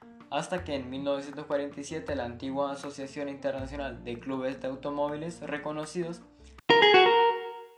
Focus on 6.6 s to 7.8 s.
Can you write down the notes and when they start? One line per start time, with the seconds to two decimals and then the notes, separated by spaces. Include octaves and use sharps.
6.70 A#4
6.82 G#4
6.94 F#4
7.06 A#4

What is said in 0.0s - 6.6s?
hasta que en 1947 la antigua Asociación Internacional de Clubes de Automóviles Reconocidos